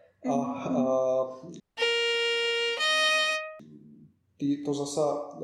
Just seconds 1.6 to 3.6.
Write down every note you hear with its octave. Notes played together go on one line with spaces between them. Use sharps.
A#4
D#5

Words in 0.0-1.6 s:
a, a